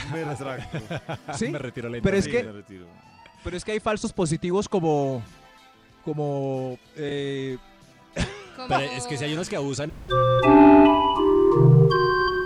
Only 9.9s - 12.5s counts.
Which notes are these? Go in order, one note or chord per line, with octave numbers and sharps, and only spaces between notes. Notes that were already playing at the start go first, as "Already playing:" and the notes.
B2 C5 D6
C#4 D4 G4 E5 G#5 A5
B5
D#4 F4 G4
C3 D#3
F#4 C6 G6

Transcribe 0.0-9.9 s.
me retracto. ¿Sí? Me retiro la Pero es Sí, que me retiro. Pero es que hay falsos positivos como. como. eh, Como- Pero es que si hay unos que abusan